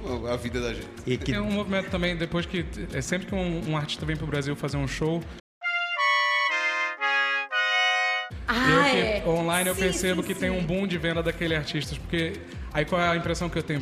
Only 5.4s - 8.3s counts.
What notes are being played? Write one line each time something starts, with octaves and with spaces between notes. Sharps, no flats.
F5
D5 B5 C#6
D#4 F4 C5 D#5 C6
C#4 G#4
C5 D#5 F#5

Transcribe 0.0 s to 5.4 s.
a vida da gente. E que É um movimento também, depois que. É sempre que um, um artista vem pro Brasil fazer um show,